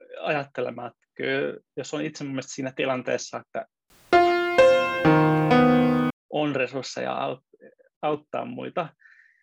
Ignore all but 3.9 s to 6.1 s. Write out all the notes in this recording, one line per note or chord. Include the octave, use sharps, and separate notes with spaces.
F4
C5
D#3
B3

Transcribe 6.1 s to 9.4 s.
on resursseja auttaa muita,